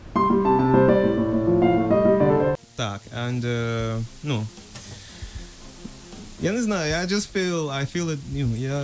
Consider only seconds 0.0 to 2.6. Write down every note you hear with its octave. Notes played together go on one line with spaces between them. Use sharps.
G3 C6
G3
C3 A5
C3 A5
G3 C5
G3 D5
A2
A2
A2
F3
A2 F5
A3
G3 D#5
G3
D3 D5
A4
D3 C5